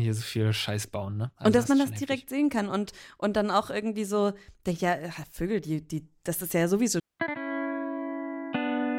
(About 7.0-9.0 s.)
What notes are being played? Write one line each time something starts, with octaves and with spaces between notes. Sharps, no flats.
E4
D4
C#4 E4
B3 D4